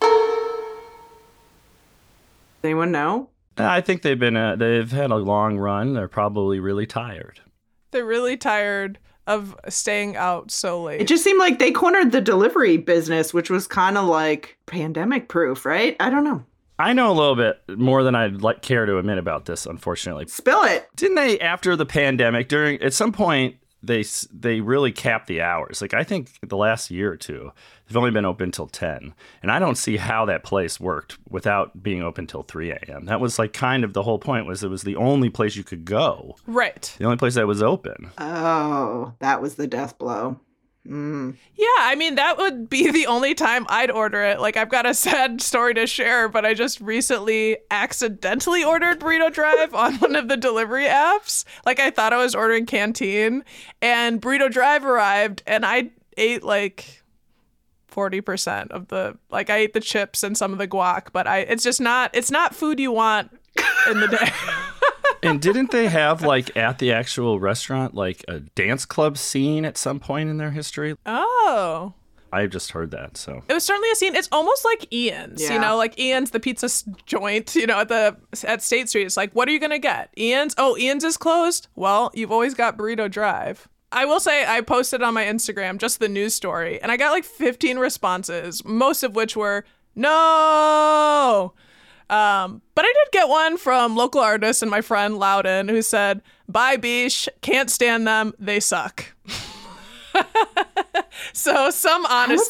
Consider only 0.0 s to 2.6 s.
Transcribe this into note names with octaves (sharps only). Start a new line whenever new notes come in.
A4 A#4